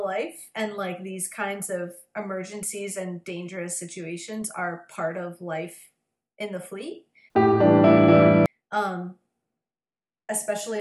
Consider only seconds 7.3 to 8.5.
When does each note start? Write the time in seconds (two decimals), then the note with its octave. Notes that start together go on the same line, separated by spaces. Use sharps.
7.35 A2 G4
7.60 E3 G3 D4
7.84 A2 E4
8.08 E3 E4
8.11 G3